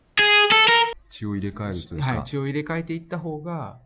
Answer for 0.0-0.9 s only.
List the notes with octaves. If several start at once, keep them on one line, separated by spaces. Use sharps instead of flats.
G#4
A4
A#4